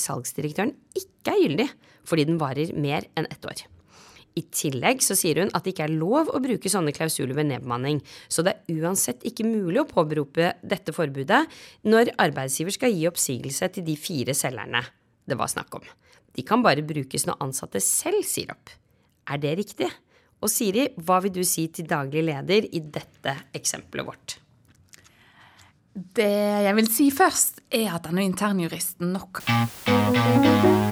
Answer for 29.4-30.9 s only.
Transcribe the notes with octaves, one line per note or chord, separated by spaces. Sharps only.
A#2
G#2 B3
B3
A#2
B3
C#4
G#2 B3 D#4
D#4 F#4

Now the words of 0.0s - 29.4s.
salgsdirektøren ikke er gyldig, fordi den varer mer enn ett år. I tillegg så sier hun at det ikke er lov å bruke sånne klausuler ved nedbemanning, så det er uansett ikke mulig å påberope dette forbudet når arbeidsgiver skal gi oppsigelse til de fire selgerne det var snakk om. De kan bare brukes når ansatte selv sier opp. Er det riktig? Og Siri, hva vil du si til daglig leder i dette eksempelet vårt? Det jeg vil si først, er at denne internjuristen nok